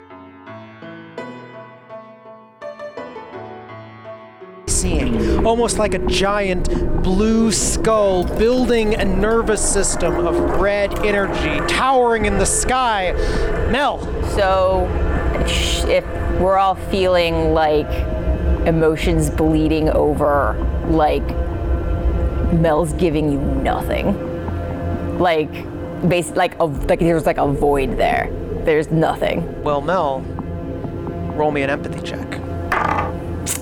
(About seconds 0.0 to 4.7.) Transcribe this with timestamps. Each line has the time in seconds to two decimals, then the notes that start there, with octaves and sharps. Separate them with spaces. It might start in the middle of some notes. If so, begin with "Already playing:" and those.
Already playing: F#2 A4
0.10 F#2
0.46 A2
0.82 E3
1.18 B2 B4
1.53 A3
1.89 A3
2.25 A3
2.61 A3 D5
2.79 D5
2.97 E2 B4
3.15 A4
3.33 A2 F#4
3.69 A2
4.05 A3
4.41 F#3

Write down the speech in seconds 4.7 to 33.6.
seeing. Almost like a giant blue skull building a nervous system of red energy towering in the sky. Mel, So, if we're all feeling like emotions bleeding over, like Mel's giving you nothing, like base, like a, like there's like a void there. There's nothing. well, Mel, roll me an empathy check.